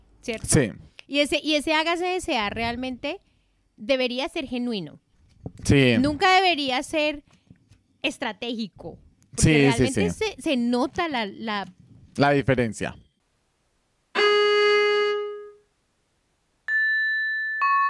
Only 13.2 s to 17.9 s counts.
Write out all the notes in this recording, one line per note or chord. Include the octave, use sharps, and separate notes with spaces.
G#4
A6
C#6